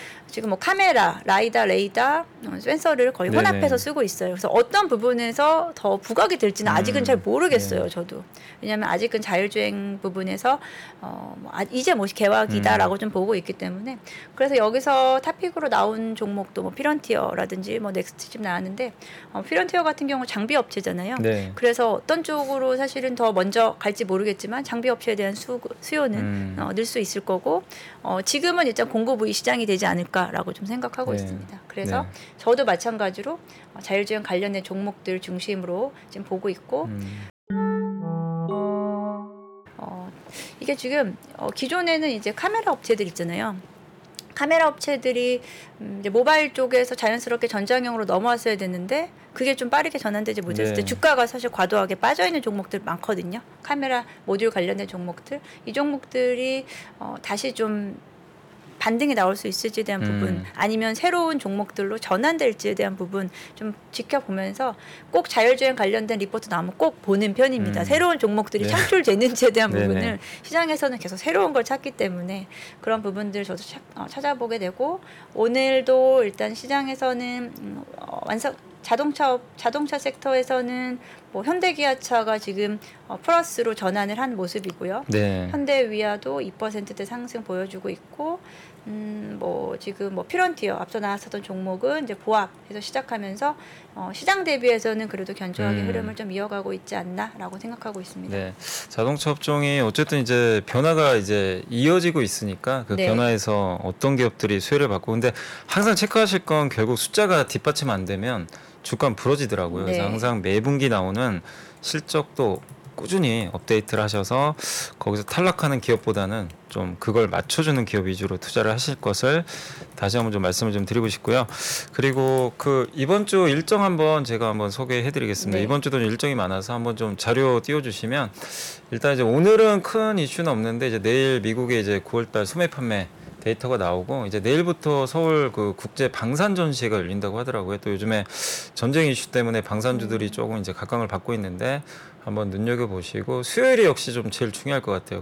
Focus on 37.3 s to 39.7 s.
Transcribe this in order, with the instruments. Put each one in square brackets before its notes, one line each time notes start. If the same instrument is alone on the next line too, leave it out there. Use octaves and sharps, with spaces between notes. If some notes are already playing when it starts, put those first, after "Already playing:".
[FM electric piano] G3 [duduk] A4
[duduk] E3
[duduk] G#3 [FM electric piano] G4 C#6